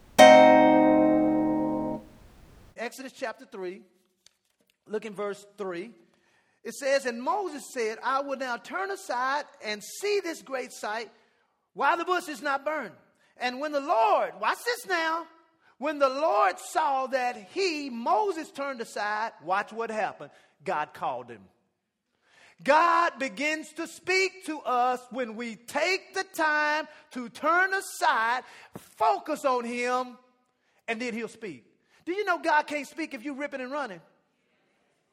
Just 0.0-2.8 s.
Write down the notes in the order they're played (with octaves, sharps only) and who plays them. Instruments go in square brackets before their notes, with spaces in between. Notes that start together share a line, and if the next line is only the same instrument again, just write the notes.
[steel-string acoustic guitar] D2 C4 D#4 C5 D#5 F#5